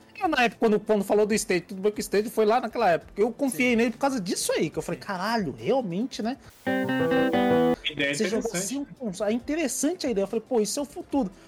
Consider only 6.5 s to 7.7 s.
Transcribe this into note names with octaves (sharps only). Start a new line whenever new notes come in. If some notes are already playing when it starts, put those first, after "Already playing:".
G3 C4
C3
C4
E3
C4
G3
G3 B3
E3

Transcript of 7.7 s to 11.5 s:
A ideia é Você interessante. assim um. É interessante a ideia. Eu falei, pô, isso é o futuro.